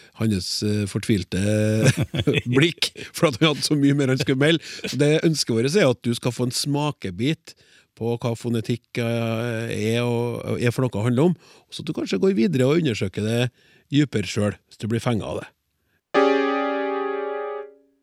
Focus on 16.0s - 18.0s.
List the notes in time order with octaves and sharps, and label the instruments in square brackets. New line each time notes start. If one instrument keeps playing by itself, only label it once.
[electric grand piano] C#4 G4 G#4 D5